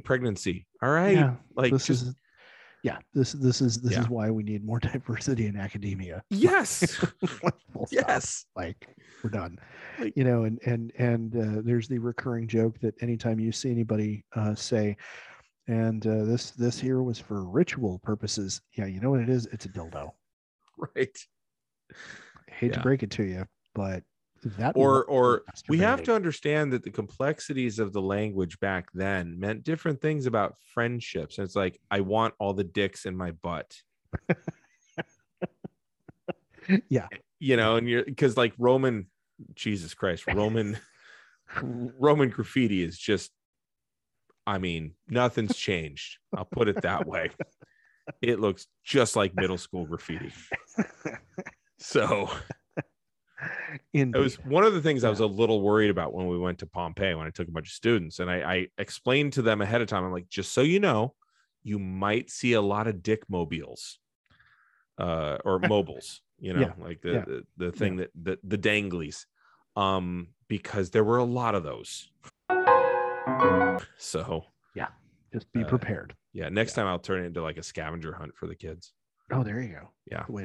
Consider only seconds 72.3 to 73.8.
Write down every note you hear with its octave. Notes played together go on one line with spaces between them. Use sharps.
F#4
B4 C5 G#5 A#5
C3
F#2 B4 C#6
F#5